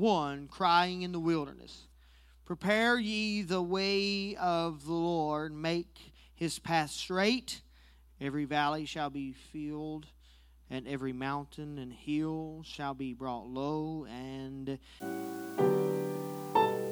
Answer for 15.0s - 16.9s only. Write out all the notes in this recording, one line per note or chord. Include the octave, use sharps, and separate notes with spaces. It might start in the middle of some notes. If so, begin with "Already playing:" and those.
Already playing: A2 G3 C#4 E4 F#5
D3 F#3 B3 D4 G4 G5
B2 G3 B3 A4 A5